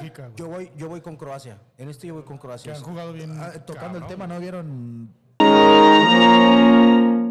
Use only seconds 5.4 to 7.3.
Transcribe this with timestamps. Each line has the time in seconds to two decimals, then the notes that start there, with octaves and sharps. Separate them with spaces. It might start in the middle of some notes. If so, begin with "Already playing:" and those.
Already playing: D#3 G#3 C#4 A#5
6.08 F3 A#3 C#4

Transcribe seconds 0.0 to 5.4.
Bélgica. Yo voy, yo voy con Croacia. En este yo voy con que Croacia. han jugado bien. Ah, tocando el tema, ¿no vieron?